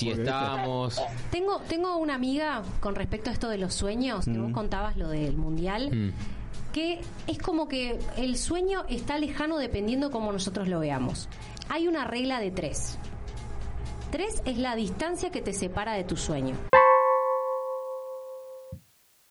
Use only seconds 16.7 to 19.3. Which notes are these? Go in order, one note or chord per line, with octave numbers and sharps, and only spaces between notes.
C5 A5 B5 C#6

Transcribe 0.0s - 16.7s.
si porque, ¿viste? estamos... Tengo, tengo una amiga con respecto a esto de los sueños, que Mm. vos contabas lo del mundial, Mm. que es como que el sueño está lejano dependiendo cómo nosotros lo veamos. Hay una regla de tres. Tres es la distancia que te separa de tu sueño.